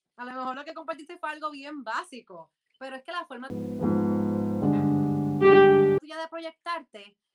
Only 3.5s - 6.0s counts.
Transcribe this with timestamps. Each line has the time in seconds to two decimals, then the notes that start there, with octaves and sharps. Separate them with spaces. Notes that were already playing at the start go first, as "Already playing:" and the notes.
Already playing: G#2 F3 B3
3.79 G#2 F3 B3
4.61 G2 D3 G#3 D4
5.42 G2 D3 G#3 D4 G4